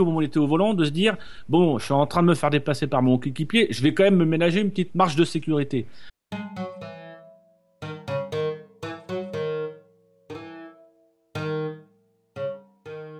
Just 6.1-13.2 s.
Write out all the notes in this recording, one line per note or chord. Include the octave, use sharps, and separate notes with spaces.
G#3
F#3
E3
D#3
C#3
D#3
E3
F#3
D#3
D#3
E3
D#3
C#3
D#3